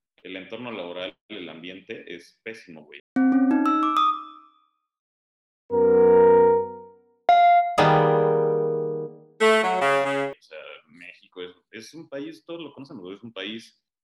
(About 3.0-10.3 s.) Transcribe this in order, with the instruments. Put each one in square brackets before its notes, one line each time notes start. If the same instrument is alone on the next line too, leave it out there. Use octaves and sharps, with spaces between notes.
[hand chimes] C4
C#4
D#4
E6
D6
D#6
[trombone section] F#2 B3 A#4
[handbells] F5
[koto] D#3 G3 A#3 B3 G#4
[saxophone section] A3
F#3
C#3
C#3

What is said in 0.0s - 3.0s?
el entorno laboral, el ambiente es pésimo, güey.